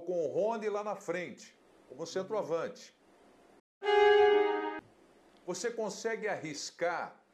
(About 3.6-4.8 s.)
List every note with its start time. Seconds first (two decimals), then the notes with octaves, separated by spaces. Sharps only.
3.82 G4 G#4 F#5
4.30 D#4